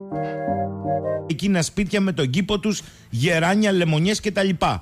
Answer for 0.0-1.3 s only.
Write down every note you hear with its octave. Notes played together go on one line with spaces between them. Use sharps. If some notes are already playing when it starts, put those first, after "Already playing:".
Already playing: G3
D#3 C#5 F5
G2
D#3 C#5 F5
C5 D#5